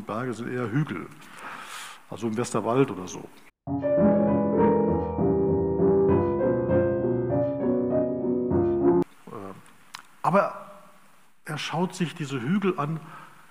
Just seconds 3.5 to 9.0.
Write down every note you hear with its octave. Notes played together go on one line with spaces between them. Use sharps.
C#3
D5
E3 G#3 D5
C#5
C#3 B4
A4
E3 G#3 A#4
E2
C#3 E3 G3
E2
C#3 E3 G3
C#2 B4
B2 F#3 C5
C#2 C5
B2 F#3
C#3 D5
F#3 B3 C#5
C#3 D#5
F#3 B3
C#2
C#3 F3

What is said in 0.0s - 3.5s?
Berge, sind eher Hügel, also im Westerwald oder so.